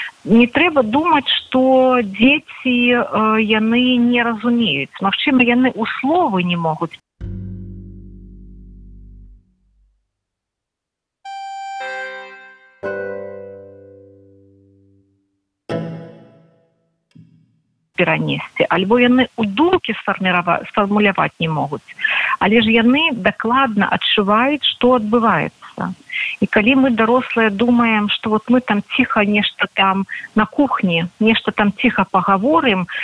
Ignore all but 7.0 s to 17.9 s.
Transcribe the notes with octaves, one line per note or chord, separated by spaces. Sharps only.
G1 F#3
G5
G3 C4 C5
G2 B4 C5 F#5
A2 C#3 E3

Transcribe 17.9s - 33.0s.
перанесці альбо яны у думкі сфарміраваць сфармуляваць не могуць але ж яны дакладна адчуваюць што адбываецца. мяса і калі мы дарослыя думаем что вот мы там ціха нешта там на кухні нешта там ціха паговорым